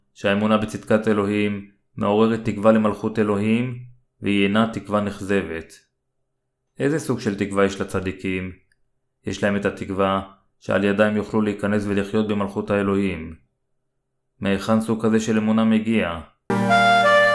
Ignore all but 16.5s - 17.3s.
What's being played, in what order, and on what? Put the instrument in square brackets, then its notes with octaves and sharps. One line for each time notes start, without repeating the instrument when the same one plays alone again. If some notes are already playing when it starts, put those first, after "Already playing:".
Already playing: [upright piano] A#2 G3 D4 G4 A#4
[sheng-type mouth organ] F5
D5